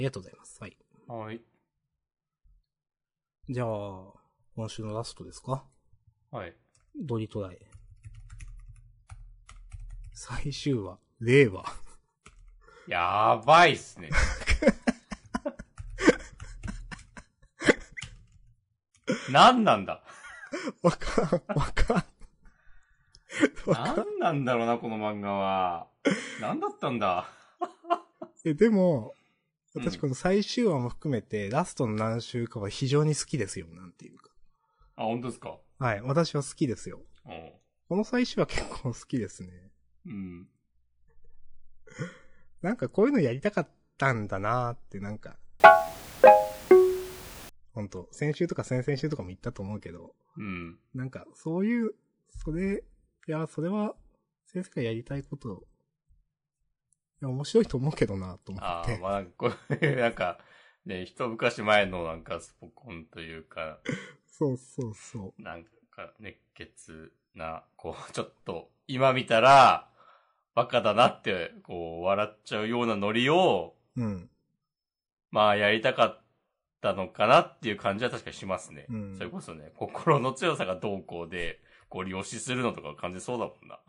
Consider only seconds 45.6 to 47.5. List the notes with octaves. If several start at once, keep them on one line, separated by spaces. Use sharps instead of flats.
E5 F#5 G#5 C#6 F6 F#6
C5 D#5 G#5
F#4